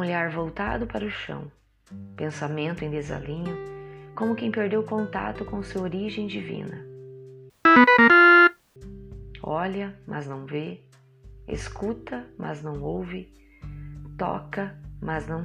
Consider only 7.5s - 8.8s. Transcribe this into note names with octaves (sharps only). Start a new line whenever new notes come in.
E4
B3
B4
A#3
F4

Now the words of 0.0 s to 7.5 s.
olhar voltado para o chão, pensamento em desalinho, como quem perdeu contato com sua origem divina.